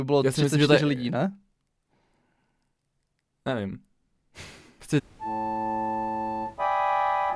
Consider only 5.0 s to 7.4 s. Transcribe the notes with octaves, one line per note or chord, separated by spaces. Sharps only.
A2 A5
D5 E5 G5 G#5 B5 D#6